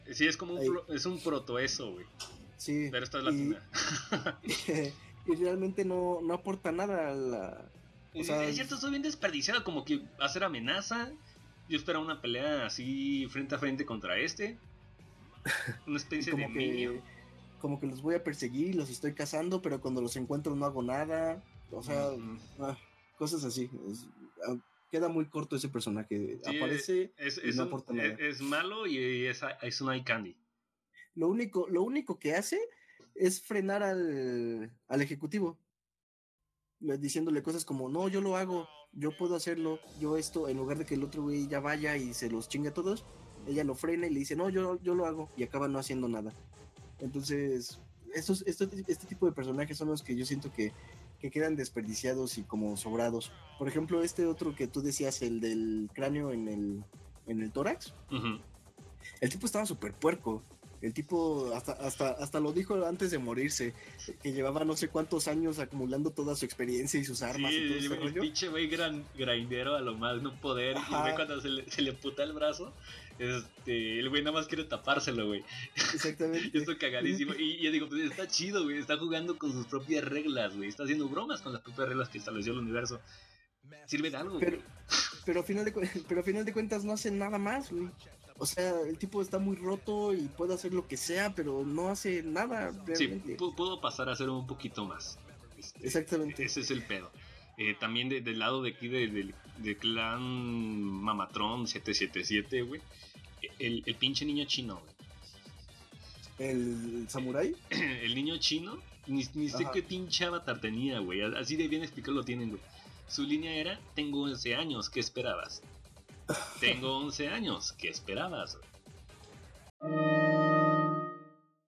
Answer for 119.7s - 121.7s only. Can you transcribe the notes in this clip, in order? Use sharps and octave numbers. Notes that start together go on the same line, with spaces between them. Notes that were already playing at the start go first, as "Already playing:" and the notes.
D#3 F3 D4 D#5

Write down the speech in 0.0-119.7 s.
Sí, es como un, pro, es un proto eso, güey. Sí. Pero esta es latina. Y, y realmente no, no aporta nada a la... O sea, es cierto, estoy bien desperdiciado, como que hacer amenaza, yo esperaba una pelea así frente a frente contra este. Una especie de que. Como que los voy a perseguir, los estoy cazando, pero cuando los encuentro no hago nada. O sea, ah, cosas así. Es, ah, queda muy corto ese personaje. Sí, Aparece es, es, y no un, aporta nada. Es, malo y es, es un eye candy. Lo único, lo único que hace es frenar al, al ejecutivo diciéndole cosas como, no, yo lo hago, yo puedo hacerlo, yo esto, en lugar de que el otro güey ya vaya y se los chingue a todos, ella lo frena y le dice, no, yo, yo lo hago, y acaba no haciendo nada. Entonces, estos, este, este tipo de personajes son los que yo siento que, que quedan desperdiciados y como sobrados. Por ejemplo, este otro que tú decías, el del cráneo en el, en el tórax, uh -huh. el tipo estaba súper puerco. El tipo hasta, hasta, hasta lo dijo antes de morirse, que llevaba no sé cuántos años acumulando toda su experiencia y sus armas sí, y todo ese rollo. pinche güey gran, grindero a lo más no poder. Ajá. Y cuando se le, se le, puta el brazo, este, el güey nada más quiere tapárselo, güey. Exactamente. y esto cagadísimo. Y, yo digo, pues está chido, güey. Está jugando con sus propias reglas, güey. Está haciendo bromas con las propias reglas que estableció el universo. Sirve de algo, pero, pero, a final de, pero a final de cuentas no hace nada más, güey. O sea, el tipo está muy roto y puede hacer lo que sea, pero no hace nada realmente. Sí, pudo pasar a hacer un poquito más. Este, Exactamente. Ese es el pedo. Eh, también de, del lado de aquí del de, de clan Mamatron 777, güey. El, el, pinche niño chino, güey. ¿El samurái? El niño chino, ni, ni sé qué pinche avatar tenía, güey. Así de bien explicado lo tienen, güey. Su línea era, tengo 11 años, ¿qué esperabas? Tengo 11 años, ¿qué esperabas?